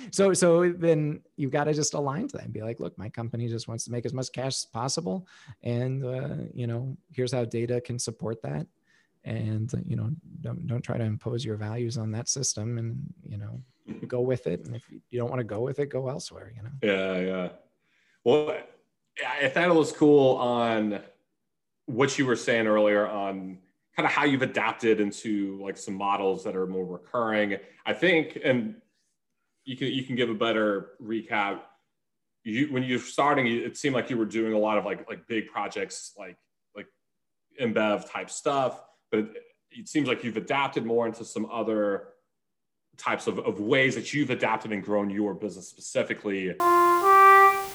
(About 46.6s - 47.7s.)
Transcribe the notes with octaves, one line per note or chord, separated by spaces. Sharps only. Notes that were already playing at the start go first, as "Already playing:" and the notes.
Already playing: F4
G4